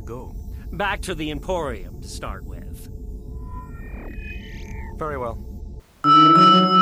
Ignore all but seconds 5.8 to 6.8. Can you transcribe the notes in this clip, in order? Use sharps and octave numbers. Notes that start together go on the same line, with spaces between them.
D3 E6
D#3
E3
F#3 E6
F#3